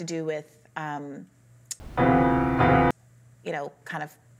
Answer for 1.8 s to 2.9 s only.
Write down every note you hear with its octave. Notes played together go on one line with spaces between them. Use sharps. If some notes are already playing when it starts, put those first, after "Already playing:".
D2 C3 E3 B3 F4
D2 C3 E3 B3 F4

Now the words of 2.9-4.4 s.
you know, kind of uh,